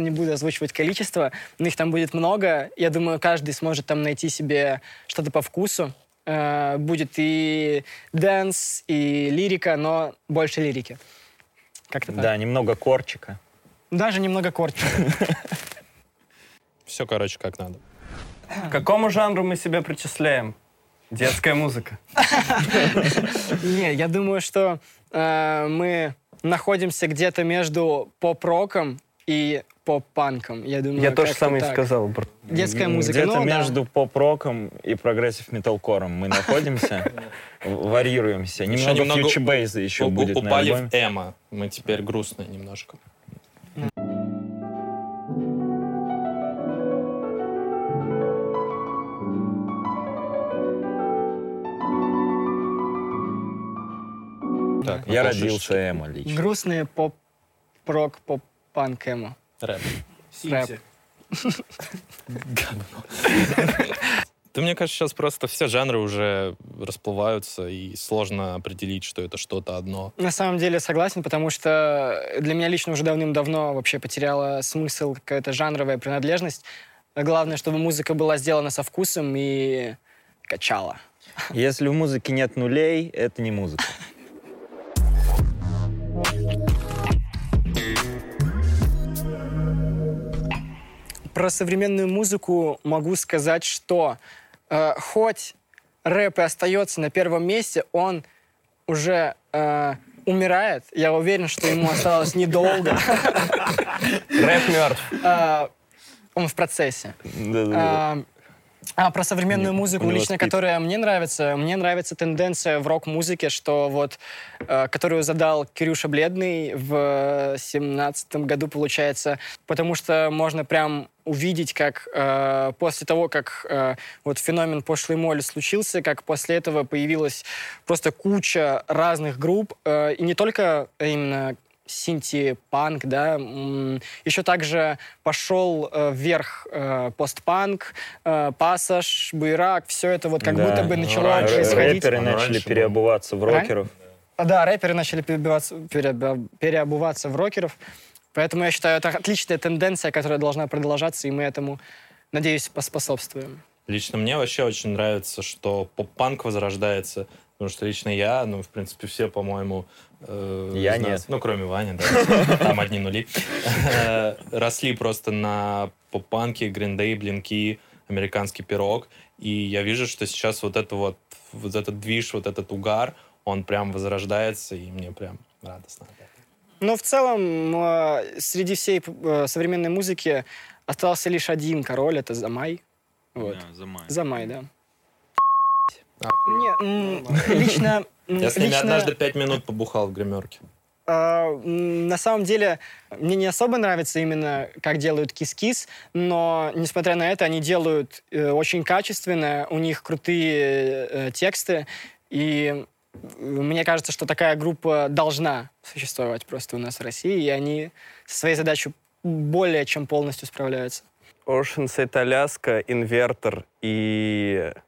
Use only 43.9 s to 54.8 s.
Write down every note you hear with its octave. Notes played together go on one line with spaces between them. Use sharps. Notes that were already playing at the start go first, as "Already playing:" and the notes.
A2 G3 D4 E5
G4
G4
D3 F#3 B3
F#4
F#4
G4
F#5
F#5
E5
D5
E3 B3 D4 C#5
B4
C#5
C#5
A4
F#4
G4
A4
C#3 E3 A3 C#4 G4
A4
B4
C#5
B5
C#6
C#6
A2 G3 D4
C#6
B5
D5
C#5
D5
C#5
F#3 B3 D4 B4
G4
A4
A5
F#3 B3 D4 B5
C#6
A5
B5
C#6
D6
C#6
B5
D6
A2 E3 G3 C#4 C#6
D6
F#3 B3 D4 C#6
C#6